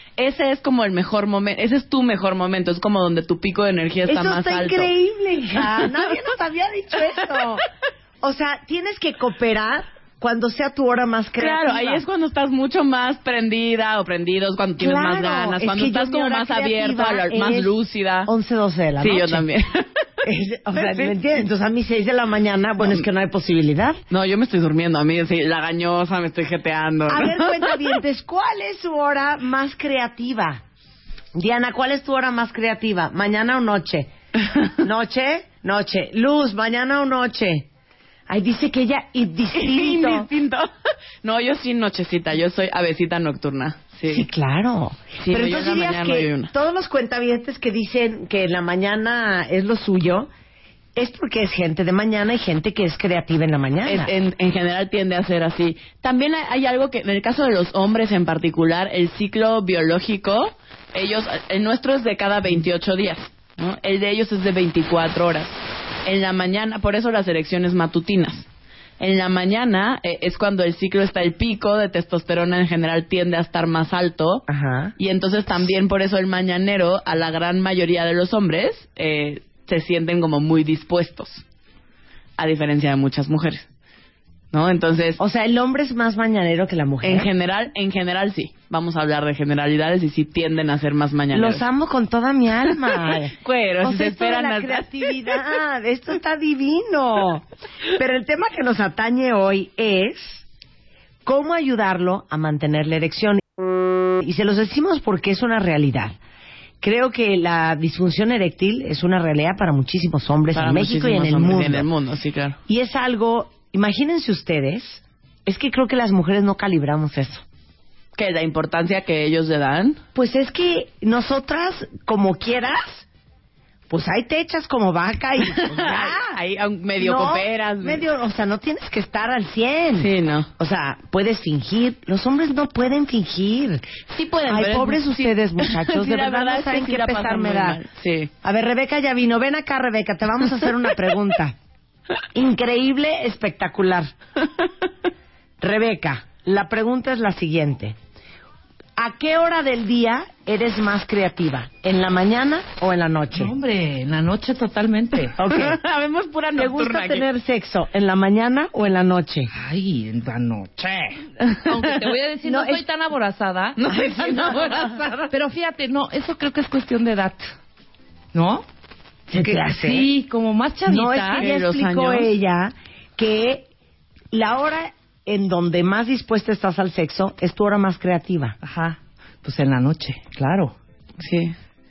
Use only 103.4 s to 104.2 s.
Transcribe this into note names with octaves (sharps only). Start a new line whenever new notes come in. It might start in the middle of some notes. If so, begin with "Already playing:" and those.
F#3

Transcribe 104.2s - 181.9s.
Y se los decimos porque es una realidad. Creo que la disfunción eréctil es una realidad para muchísimos hombres Para en México y en el mundo. y en el mundo, sí, claro. Y es algo, imagínense ustedes, es que creo que las mujeres no calibramos eso. Que la importancia que ellos le dan. Pues es que nosotras, como quieras, pues ahí te echas como vaca y pues ya. Ahí medio No, cooperas. Medio, o sea, no tienes que estar al 100. Sí, no. O sea, puedes fingir. Los hombres no pueden fingir. Sí pueden, Ay, pero pobres ustedes, muchachos. Sí, de verdad, verdad no saben qué pesar me da. sí. A ver, Rebeca ya vino. Ven acá, Rebeca. Te vamos a hacer una pregunta. Increíble, espectacular. Rebeca, la pregunta es la siguiente. ¿A qué hora del día eres más creativa? ¿En la mañana o en la noche? No, hombre, en la noche totalmente. Ok. Habemos pura ¿Te gusta aquí. tener sexo en la mañana o en la noche? Ay, en la noche. Aunque te voy a decir, No, no, estoy es- tan aborazada. No estoy tan aborazada. Pero fíjate, no, eso creo que es cuestión de edad. ¿No? ¿Se te hace? Sí, como más chavita. No, es que ya los explicó años. ella que la hora en donde más dispuesta estás al sexo es tu hora más creativa. Ajá. Pues en la noche, claro. Sí.